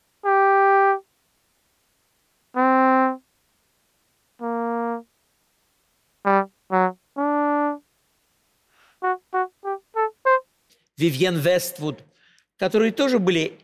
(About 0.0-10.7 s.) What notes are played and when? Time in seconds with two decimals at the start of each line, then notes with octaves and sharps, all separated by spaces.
0.25 G4
2.57 C4
4.42 A#3
6.25 G3
6.72 F#3
7.18 D4
9.03 F#4
9.33 F#4
9.65 G4
9.96 A4
10.26 C5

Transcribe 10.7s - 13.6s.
Вивьен Вествуд, которые тоже были